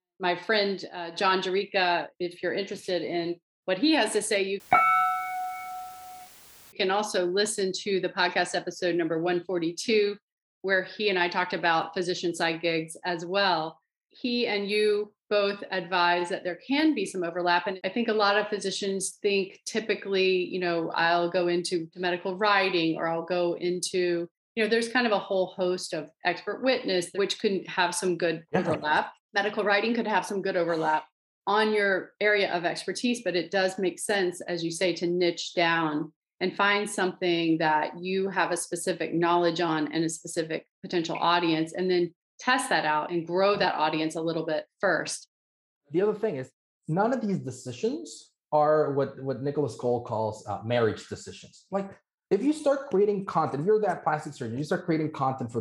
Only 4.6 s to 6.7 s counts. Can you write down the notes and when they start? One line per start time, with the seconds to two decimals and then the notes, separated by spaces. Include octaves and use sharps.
4.73 F#5 E6